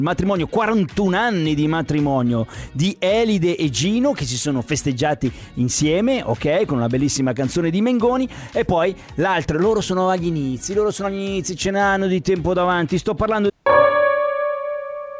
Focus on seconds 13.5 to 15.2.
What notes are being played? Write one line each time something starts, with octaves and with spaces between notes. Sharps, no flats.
C#5 D5